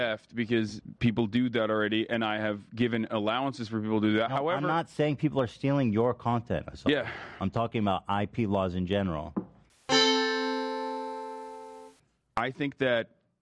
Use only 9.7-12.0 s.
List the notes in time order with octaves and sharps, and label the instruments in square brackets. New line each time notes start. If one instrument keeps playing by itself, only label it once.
[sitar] C4 A4